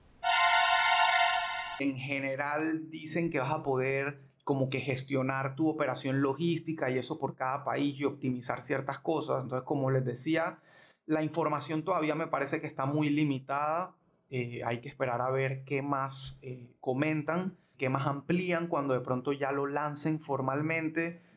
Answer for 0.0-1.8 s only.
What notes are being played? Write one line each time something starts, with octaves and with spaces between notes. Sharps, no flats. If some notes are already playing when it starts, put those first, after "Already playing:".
F5 F#5 A5 A#5 C6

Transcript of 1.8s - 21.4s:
en general dicen que vas a poder como que gestionar tu operación logística y eso por cada país y optimizar ciertas cosas. Entonces, como les decía, la información todavía me parece que está muy limitada. Eh, hay que esperar a ver qué más eh, comentan más amplían cuando de pronto ya lo lancen formalmente.